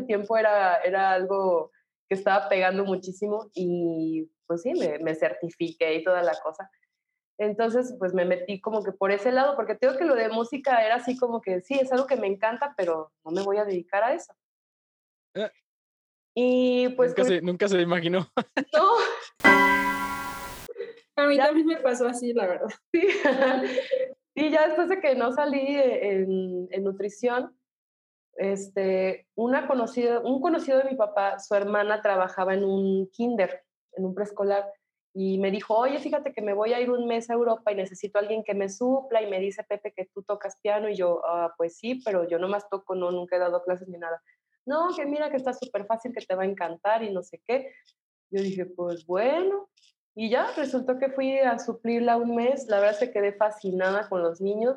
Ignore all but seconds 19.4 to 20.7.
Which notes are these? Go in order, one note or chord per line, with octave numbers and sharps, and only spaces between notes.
G3 C#4 B5 G6 B6